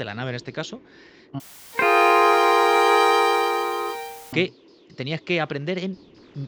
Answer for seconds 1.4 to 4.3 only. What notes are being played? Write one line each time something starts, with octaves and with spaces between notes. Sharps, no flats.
F4 G#4 A#4 C5 G5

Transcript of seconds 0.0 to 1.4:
de la nave en este caso, Mm.